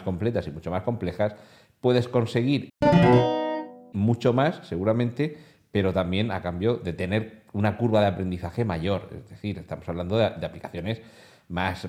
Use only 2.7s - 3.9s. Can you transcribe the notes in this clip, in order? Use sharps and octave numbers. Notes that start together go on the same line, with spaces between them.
D4
F3
B2
D#4